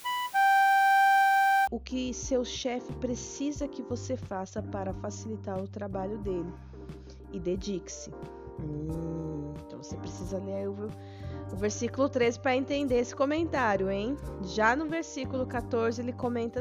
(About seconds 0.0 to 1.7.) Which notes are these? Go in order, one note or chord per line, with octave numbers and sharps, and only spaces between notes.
B5
G5